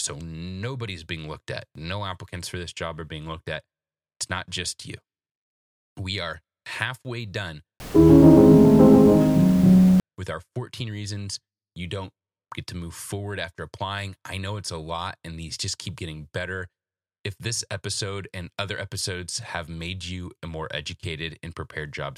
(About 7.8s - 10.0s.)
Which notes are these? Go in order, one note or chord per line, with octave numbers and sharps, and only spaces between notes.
D#2 E4 G#4
C#4 E4
E3 C4 D#4
G#3 C4
E3 A3
A3
E3 G#3 C4
G#3 C4
D#3 C4 D#4
F#3
F#3